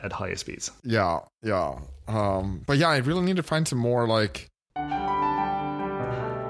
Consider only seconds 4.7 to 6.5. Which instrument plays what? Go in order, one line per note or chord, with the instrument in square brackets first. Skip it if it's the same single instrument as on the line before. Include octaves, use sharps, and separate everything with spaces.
[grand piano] D3 F#5
G5
G3
B5
D3 A5
G3 G5
D3
G3
B2
A3